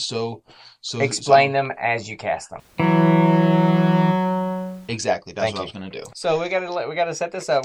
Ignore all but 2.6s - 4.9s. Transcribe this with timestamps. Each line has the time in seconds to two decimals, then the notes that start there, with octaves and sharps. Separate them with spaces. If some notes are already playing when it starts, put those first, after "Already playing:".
2.80 E3 F#3